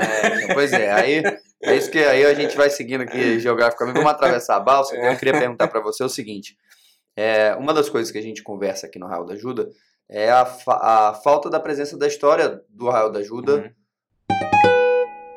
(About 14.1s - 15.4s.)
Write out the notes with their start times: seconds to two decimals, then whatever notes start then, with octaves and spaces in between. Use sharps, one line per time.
14.30 G5
14.41 D#5
14.53 G#5
14.64 B4